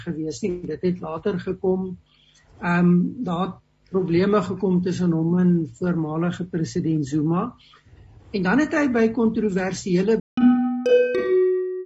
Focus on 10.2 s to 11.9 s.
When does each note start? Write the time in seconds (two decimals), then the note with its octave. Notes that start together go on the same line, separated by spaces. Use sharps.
10.37 B3
10.86 B4
11.15 F#4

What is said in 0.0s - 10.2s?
gewees nie. Dit het later gekom ehm um, daar het probleme gekom tussen hom en voormalige president Zuma. En dan het hy by kontroversiële